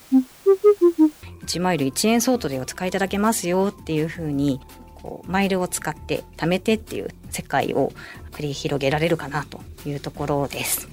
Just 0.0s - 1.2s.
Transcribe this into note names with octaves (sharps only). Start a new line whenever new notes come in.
C4
G4
G#4
F4
D#4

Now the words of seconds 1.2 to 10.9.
1マイル1円相当でお使いいただけますよっていうふうに マイルを使って貯めてっていう世界を繰り広げられるかなというところです。